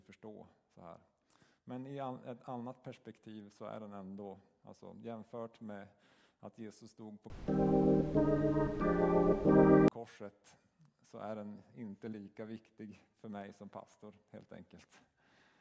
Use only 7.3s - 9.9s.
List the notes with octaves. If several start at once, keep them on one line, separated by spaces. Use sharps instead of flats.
D#3 G3 C4
D3 G#3 D#4
F3 G#3 D4 G4
D#3 G3 C4 D#4 G4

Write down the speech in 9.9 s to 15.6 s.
korset, så är den inte lika viktig för mig som pastor helt enkelt.